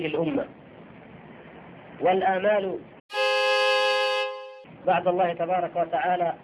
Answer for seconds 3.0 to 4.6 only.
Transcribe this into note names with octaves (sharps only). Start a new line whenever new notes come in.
G#4 C5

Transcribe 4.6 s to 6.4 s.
بعد الله تبارك وتعالى